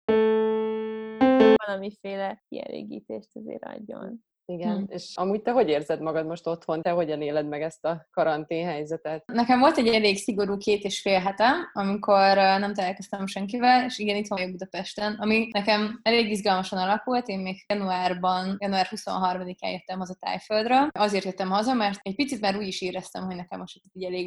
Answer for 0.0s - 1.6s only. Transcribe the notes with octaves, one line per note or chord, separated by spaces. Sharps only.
A3
C4
A3